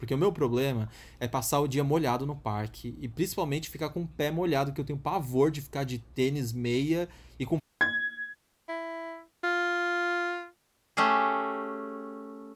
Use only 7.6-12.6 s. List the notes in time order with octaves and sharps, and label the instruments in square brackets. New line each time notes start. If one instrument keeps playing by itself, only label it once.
[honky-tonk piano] G#6
[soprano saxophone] E4
F4
[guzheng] A3 C#4 G4 G#4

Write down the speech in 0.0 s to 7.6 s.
Porque o meu problema é passar o dia molhado no parque e principalmente ficar com o pé molhado, que eu tenho pavor de ficar de tênis, meia e com o